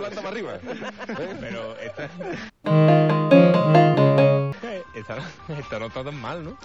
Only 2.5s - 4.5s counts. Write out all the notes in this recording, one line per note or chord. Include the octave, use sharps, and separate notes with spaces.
D#3 G#3
F4
G#3
F3 C#4
G#3
D#3
F4
C#3 G#3
C#4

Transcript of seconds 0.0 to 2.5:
planta para arriba. ¿Eh? Pero esta,